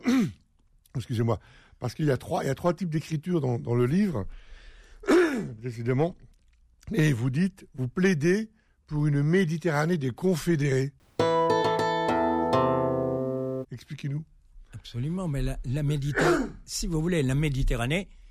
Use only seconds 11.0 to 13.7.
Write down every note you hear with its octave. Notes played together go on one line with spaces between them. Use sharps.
E3 B4
A4
E3
A4
E2
C3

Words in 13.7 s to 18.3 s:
Expliquez-nous. Absolument, mais la, la Méditerranée, si vous voulez, la Méditerranée,